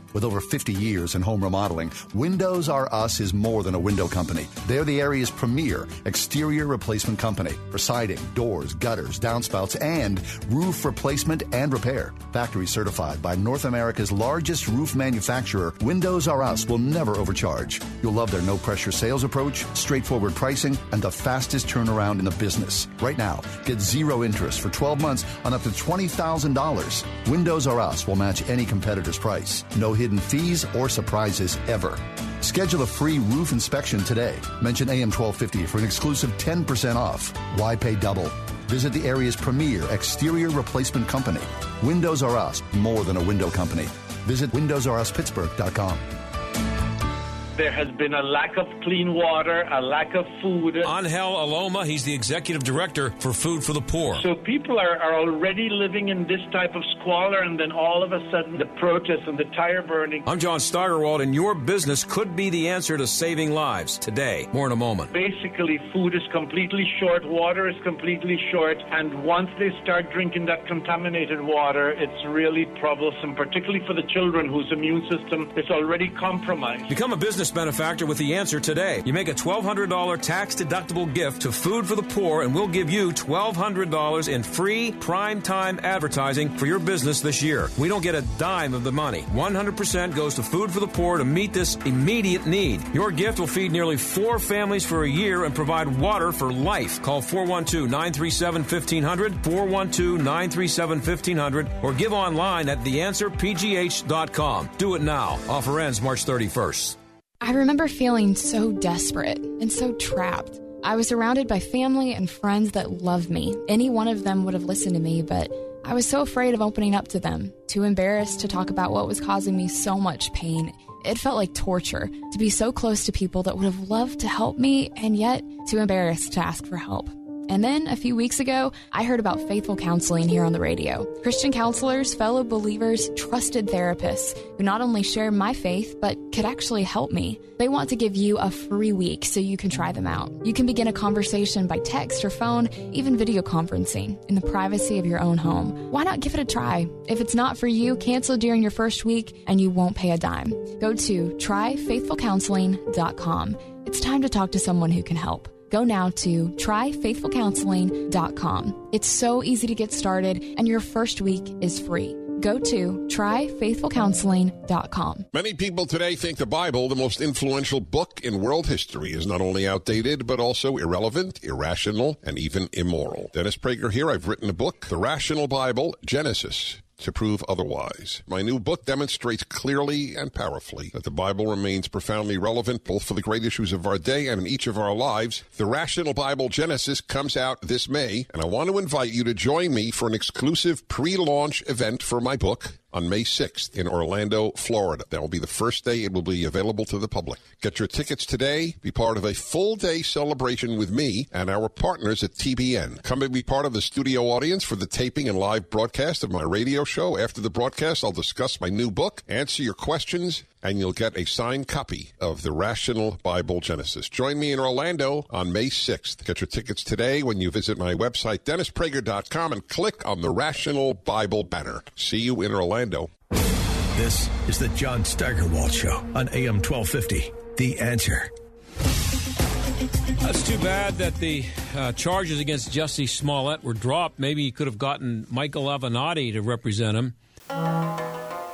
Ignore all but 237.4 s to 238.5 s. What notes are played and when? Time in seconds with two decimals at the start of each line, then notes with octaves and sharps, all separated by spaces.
237.49 E3 C#4
237.65 B2
237.82 G#3
237.98 B2
238.14 B3
238.31 F3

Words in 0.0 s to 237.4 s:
With over 50 years in home remodeling, Windows R Us is more than a window company. They're the area's premier exterior replacement company for siding, doors, gutters, downspouts, and roof replacement and repair. Factory certified by North America's largest roof manufacturer, Windows R Us will never overcharge. You'll love their no pressure sales approach, straightforward pricing, and the fastest turnaround in the business. Right now, get zero interest for 12 months on up to 20 $20,000. Windows R Us will match any competitor's price. No hidden fees or surprises ever. Schedule a free roof inspection today. Mention AM 1250 for an exclusive 10% off. Why pay double? Visit the area's premier exterior replacement company. Windows R Us, more than a window company. Visit WindowsRUsPittsburgh.com. There has been a lack of clean water, a lack of food. Angel Aloma, he's the executive director for Food for the Poor. So people are, are already living in this type of squalor, and then all of a sudden the protests and the tire burning. I'm John Steigerwald, and your business could be the answer to saving lives today. More in a moment. Basically, food is completely short, water is completely short, and once they start drinking that contaminated water, it's really troublesome, particularly for the children whose immune system is already compromised. Become a business benefactor with the answer today. You make a $1,200 tax deductible gift to Food for the Poor, and we'll give you $1,200 in free prime time advertising for your business this year. We don't get a dime of the money. 100% goes to Food for the Poor to meet this immediate need. Your gift will feed nearly four families for a year and provide water for life. Call 412 937 1500, 412 937 1500, or give online at theanswerpgh.com. Do it now. Offer ends March 31st. I remember feeling so desperate and so trapped. I was surrounded by family and friends that loved me. Any one of them would have listened to me, but I was so afraid of opening up to them, too embarrassed to talk about what was causing me so much pain. It felt like torture to be so close to people that would have loved to help me and yet too embarrassed to ask for help. And then a few weeks ago, I heard about faithful counseling here on the radio. Christian counselors, fellow believers, trusted therapists who not only share my faith, but could actually help me. They want to give you a free week so you can try them out. You can begin a conversation by text or phone, even video conferencing in the privacy of your own home. Why not give it a try? If it's not for you, cancel during your first week and you won't pay a dime. Go to tryfaithfulcounseling.com. It's time to talk to someone who can help. Go now to tryfaithfulcounseling.com. It's so easy to get started, and your first week is free. Go to tryfaithfulcounseling.com. Many people today think the Bible, the most influential book in world history, is not only outdated, but also irrelevant, irrational, and even immoral. Dennis Prager here. I've written a book, The Rational Bible, Genesis to prove otherwise. My new book demonstrates clearly and powerfully that the Bible remains profoundly relevant both for the great issues of our day and in each of our lives. The Rational Bible Genesis comes out this May, and I want to invite you to join me for an exclusive pre-launch event for my book on May 6th in Orlando, Florida. That will be the first day it will be available to the public. Get your tickets today. Be part of a full day celebration with me and our partners at TBN. Come and be part of the studio audience for the taping and live broadcast of my radio show. After the broadcast, I'll discuss my new book, answer your questions, and you'll get a signed copy of the Rational Bible Genesis. Join me in Orlando on May 6th. Get your tickets today when you visit my website, DennisPrager.com, and click on the Rational Bible banner. See you in Orlando. This is the John Steigerwald Show on AM 1250. The answer. That's too bad that the uh, charges against Jesse Smollett were dropped. Maybe he could have gotten Michael Avenatti to represent him.